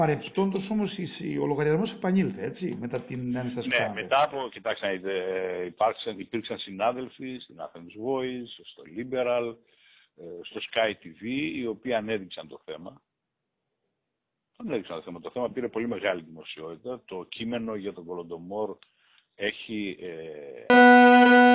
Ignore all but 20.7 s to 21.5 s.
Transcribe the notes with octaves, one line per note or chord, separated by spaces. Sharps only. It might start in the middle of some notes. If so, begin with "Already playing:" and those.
Already playing: B3
B3